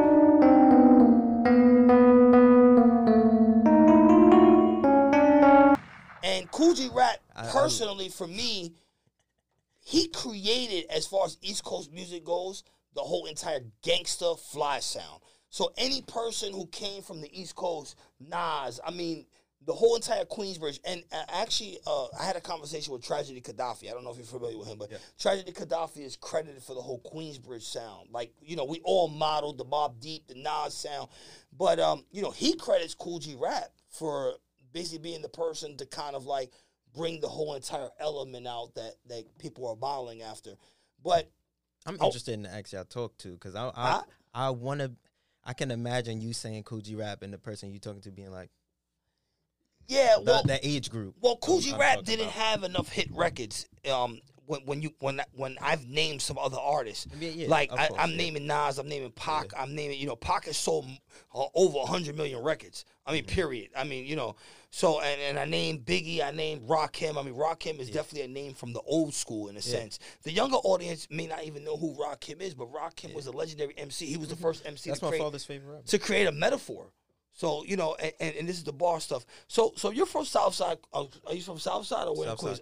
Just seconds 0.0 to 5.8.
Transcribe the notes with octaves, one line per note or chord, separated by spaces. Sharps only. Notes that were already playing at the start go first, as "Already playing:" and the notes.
Already playing: D4 D#4 F#4
C4
B3
A#3
B3
B3
B3
A#3
A3
D#4
E4
F4
F#4
C#4
D4
C#4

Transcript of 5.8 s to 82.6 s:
And Kool G Rap, I- I- personally, for me, he created, as far as East Coast music goes, the whole entire gangster fly sound. So any person who came from the East Coast, Nas, I mean, the whole entire Queensbridge, and uh, actually, uh, I had a conversation with Tragedy Khadafi. I don't know if you're familiar with him, but Tragedy Khadafi is credited for the whole Queensbridge sound. Like, you know, we all modeled the Mobb Deep, the Nas sound, but um, you know, he credits Kool G Rap for basically being the person to kind of like bring the whole entire element out that that people are bottling after. But I'm interested in the ex y'all talk to because I I, I want to. I can imagine you saying Kool G Rap and the person you're talking to being like, yeah, well, the age group. Well, Kool G Rap didn't about. have enough hit records. Um, when when you when when I've named some other artists, Yeah, yeah, like I, I'm yeah. naming Nas, I'm naming Pac, I'm naming you know Pac has sold uh, over hundred million records. I mean, Mm-hmm. period. I mean, you know, so and, and I named Biggie, I named Rakim. I mean, Rakim is definitely a name from the old school in a sense. The younger audience may not even know who Rakim is, but Rakim was a legendary MC. He was the first MC. Mm-hmm. That's to my create, father's favorite rapper. to create a metaphor. So you know, and, and, and this is the bar stuff. So so you're from Southside. Uh, are you from Southside or where. Queens?